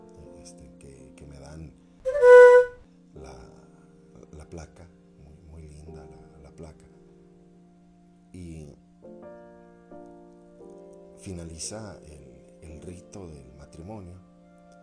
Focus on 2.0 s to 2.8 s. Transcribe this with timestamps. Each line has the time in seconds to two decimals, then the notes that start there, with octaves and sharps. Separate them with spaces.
2.06 C5
2.13 D5
2.20 B4